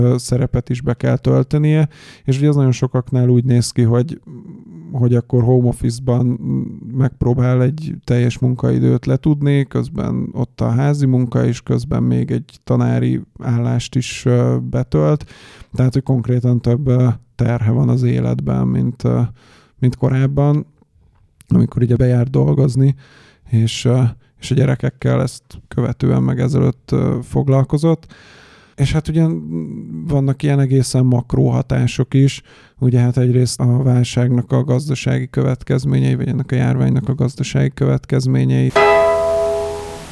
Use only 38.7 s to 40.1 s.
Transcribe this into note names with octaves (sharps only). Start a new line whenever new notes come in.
E2 G#4 E5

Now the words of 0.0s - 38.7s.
szerepet is be kell töltenie, és ugye ez nagyon sokaknál úgy néz ki, hogy hogy akkor home office-ban megpróbál egy teljes munkaidőt letudni, közben ott a házi munka, és közben még egy tanári állást is betölt, tehát hogy konkrétan több terhe van az életben, mint, mint korábban, amikor ugye bejár dolgozni, és, és a gyerekekkel ezt követően meg ezelőtt foglalkozott. És hát ugye vannak ilyen egészen makró hatások is, ugye hát egyrészt a válságnak a gazdasági következményei, vagy ennek a járványnak a gazdasági következményei,